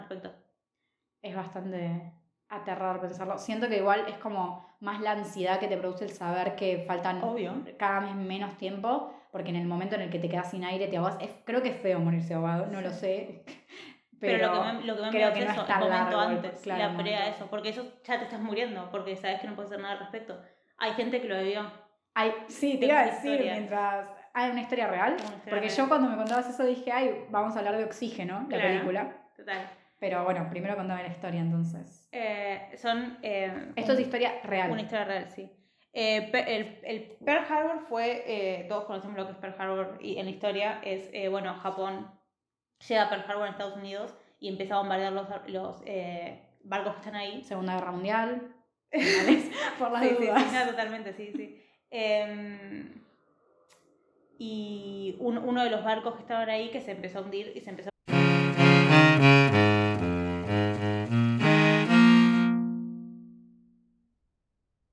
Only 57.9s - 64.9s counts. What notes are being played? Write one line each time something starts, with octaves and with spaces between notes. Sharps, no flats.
C#3 F3
C#3 F3
D#3
C#3
G#2
F2
G#2
G#2
A#2
D#3 G#3
F3 A#3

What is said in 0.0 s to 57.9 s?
respecto. Es bastante aterrador pensarlo. Siento que igual es como más la ansiedad que te produce el saber que faltan Obvio. cada vez menos tiempo, porque en el momento en el que te quedas sin aire te ahogas. Es- creo que es feo morirse ahogado, no lo sé. Pero, Pero, lo que me, lo que me creo miedo que es no eso, es tan el momento largo antes, la el pre a eso, porque eso ya te estás muriendo, porque sabes que no puedes hacer nada al respecto. Hay gente que lo vivió. Ay, sí, te iba a decir historia. mientras... Hay una historia real. Una historia Porque real. yo cuando me contabas eso dije, ay, vamos a hablar de Oxígeno, la Claro. película. Total. Pero bueno, primero contame la historia entonces. Eh, son... eh, Esto es historia real. Una historia real, sí. Eh, el, el Pearl Harbor fue, eh, todos conocemos lo que es Pearl Harbor y en la historia es, eh, bueno, Japón llega a Pearl Harbor en Estados Unidos y empieza a bombardear los, los eh, barcos que están ahí. Segunda Guerra Mundial. Por las Sí, sí, dudas. sí, no, totalmente, sí, sí. Em, y un- uno de los barcos que estaban ahí, que se empezó a hundir y se empezó